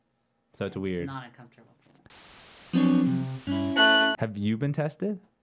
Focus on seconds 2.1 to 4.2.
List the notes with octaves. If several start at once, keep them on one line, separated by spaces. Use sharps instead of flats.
F3 F#3 B3 C4 D4 C#5
C3
G2 C#4 E4
A3 G#5 B5 F#6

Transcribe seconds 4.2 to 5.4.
have you been tested?